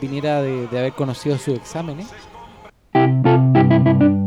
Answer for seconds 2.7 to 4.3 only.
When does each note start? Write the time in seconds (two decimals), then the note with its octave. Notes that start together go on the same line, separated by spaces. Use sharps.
2.95 C3 E4 G4
3.25 C3 F4 A4
3.55 G2 E4 G4
3.71 E4
3.85 G2 E4
4.01 D4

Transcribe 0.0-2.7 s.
viniera de, de haber conocido sus exámenes